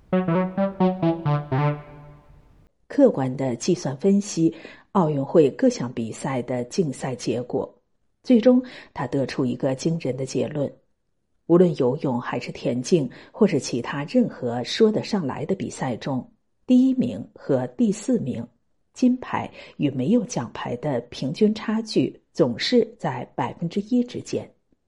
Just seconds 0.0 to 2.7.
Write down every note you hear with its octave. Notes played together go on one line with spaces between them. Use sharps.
F#3
E3
F#3
G3
F#3
E3
D3
C3
D3